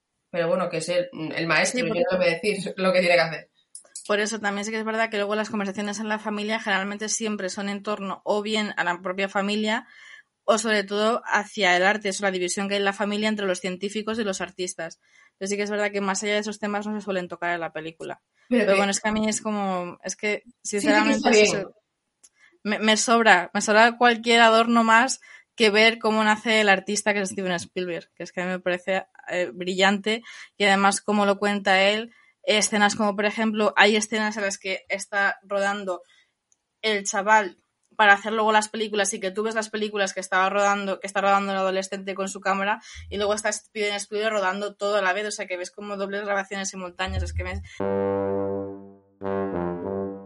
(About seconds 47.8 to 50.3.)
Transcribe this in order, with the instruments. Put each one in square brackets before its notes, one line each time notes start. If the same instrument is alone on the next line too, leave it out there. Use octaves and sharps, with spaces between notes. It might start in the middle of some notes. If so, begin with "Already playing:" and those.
Already playing: [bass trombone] G2
G2
F2
G2